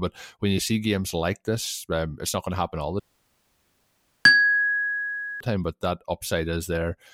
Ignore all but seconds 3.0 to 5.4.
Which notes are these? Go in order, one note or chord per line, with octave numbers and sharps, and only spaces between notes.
G#6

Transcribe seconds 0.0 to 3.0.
But when you see games like this, um, it's not going to happen all the